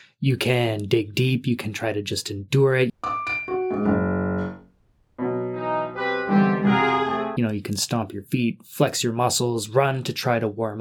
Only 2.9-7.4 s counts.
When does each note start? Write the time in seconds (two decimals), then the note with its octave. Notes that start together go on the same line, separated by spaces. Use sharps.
3.04 D6
3.27 D7
3.48 F#4
3.71 G#2
3.86 F#1
5.18 B2 F#3
5.53 E3 D#4
5.95 C4 G4 B4
6.27 G#2 D3 E3 G3 B3 C4 G4
6.65 C3 F4 F#4 G#4 A#4 F#6
7.04 A3 C4